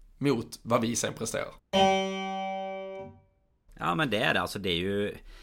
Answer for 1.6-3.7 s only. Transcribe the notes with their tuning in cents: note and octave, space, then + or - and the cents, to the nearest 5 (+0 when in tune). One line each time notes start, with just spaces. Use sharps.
G3 -35